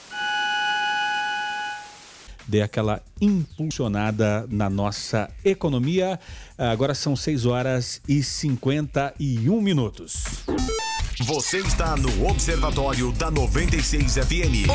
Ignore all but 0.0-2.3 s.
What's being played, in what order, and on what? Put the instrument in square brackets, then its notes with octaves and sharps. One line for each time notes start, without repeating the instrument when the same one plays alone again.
[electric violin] G#5 F#6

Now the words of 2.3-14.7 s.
dê aquela impulsionada na nossa economia. Agora são 6 horas e 51 minutos. Você está no Observatório da 96 FM.